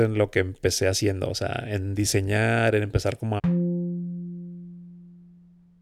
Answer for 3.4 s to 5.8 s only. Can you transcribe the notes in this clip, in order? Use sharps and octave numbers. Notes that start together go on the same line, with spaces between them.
F3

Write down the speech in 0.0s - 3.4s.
en lo que empecé haciendo, o sea, en diseñar, en empezar como a